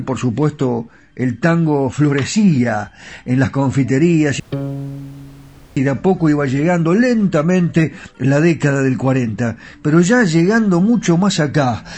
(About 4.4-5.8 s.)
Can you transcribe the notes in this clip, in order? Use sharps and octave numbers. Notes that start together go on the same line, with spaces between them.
C#3